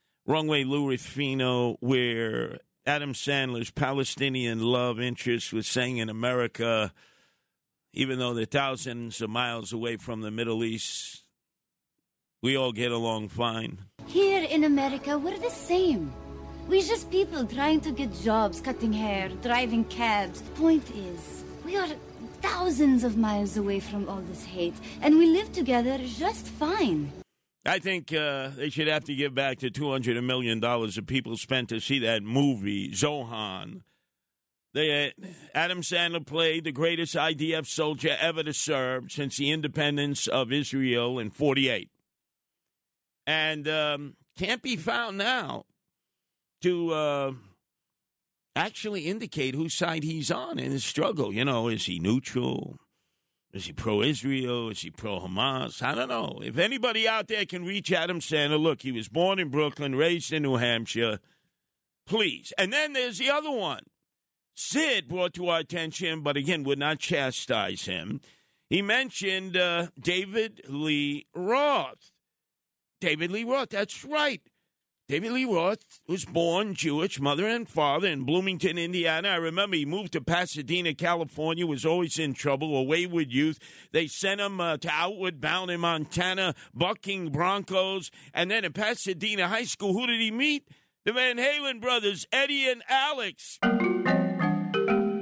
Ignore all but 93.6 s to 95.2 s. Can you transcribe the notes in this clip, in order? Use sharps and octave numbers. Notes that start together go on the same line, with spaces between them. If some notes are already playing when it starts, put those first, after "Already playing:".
F#3 G3 A#3 B3 A#4
F4 F#4
F3 G3 B3 C4 C#5 D#5
E3 G3 D4 F#5
G4 A#4
G#3 A3 B3 G4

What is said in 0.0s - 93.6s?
Wrong Way Lou Rufino, where Adam Sandler's Palestinian love interest was saying in America, even though they're thousands of miles away from the Middle East, we all get along fine. Here in America, we're the same. We're just people trying to get jobs, cutting hair, driving cabs. Point is, we are thousands of miles away from all this hate, and we live together just fine. I think uh, they should have to give back the two hundred million dollars that people spent to see that movie Zohan. They, uh, Adam Sandler played the greatest IDF soldier ever to serve since the independence of Israel in '48, and um, can't be found now to uh, actually indicate whose side he's on in his struggle. You know, is he neutral? Is he pro Israel? Is he pro Hamas? I don't know. If anybody out there can reach Adam Sandler, look, he was born in Brooklyn, raised in New Hampshire. Please. And then there's the other one. Sid brought to our attention, but again, would not chastise him. He mentioned uh, David Lee Roth. David Lee Roth, that's right. David Lee Roth was born Jewish, mother and father in Bloomington, Indiana. I remember he moved to Pasadena, California, was always in trouble, a wayward youth. They sent him uh, to Outward Bound in Montana, bucking Broncos. And then at Pasadena High School, who did he meet? The Van Halen brothers, Eddie and Alex.